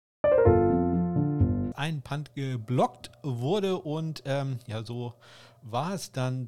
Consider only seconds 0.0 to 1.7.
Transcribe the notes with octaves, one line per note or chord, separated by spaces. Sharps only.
D5
C5
A#4
G1 F4 A4
F2
F3
D3
G1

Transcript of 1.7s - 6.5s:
ein Punt geblockt wurde und ähm, ja, so war es dann,